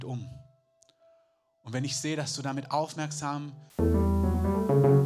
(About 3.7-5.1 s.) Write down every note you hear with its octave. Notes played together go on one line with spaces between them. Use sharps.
E2 A3
G3
F#3
F#3
G3
A3
C#3
C#3 F#3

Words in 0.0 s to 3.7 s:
um. Und wenn ich sehe, dass du damit aufmerksam,